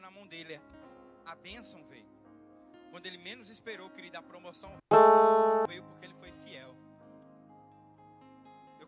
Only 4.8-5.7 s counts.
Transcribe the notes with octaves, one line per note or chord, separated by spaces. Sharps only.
G#3 A3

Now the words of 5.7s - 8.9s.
veio porque ele foi fiel. Eu